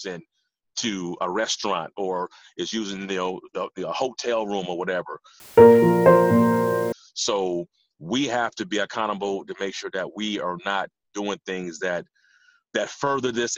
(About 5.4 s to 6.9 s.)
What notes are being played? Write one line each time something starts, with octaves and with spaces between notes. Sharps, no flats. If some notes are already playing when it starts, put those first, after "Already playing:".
A#2 A#4
F3
F3 C5
A#2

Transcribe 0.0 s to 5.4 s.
in to a restaurant or is using know, the, the hotel room or whatever.